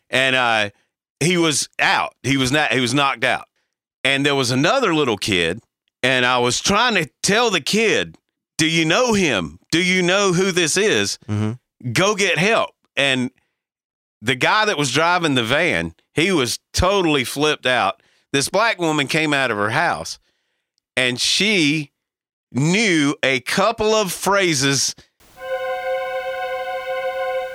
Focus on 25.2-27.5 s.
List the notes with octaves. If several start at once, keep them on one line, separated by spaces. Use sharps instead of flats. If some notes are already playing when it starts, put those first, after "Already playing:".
C5 F#5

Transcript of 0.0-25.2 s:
and uh, he was out. He was not. He was knocked out. And there was another little kid, and I was trying to tell the kid, "Do you know him? Do you know who this is? Mhm. Go get help." And the guy that was driving the van, he was totally flipped out. This black woman came out of her house and she knew a couple of phrases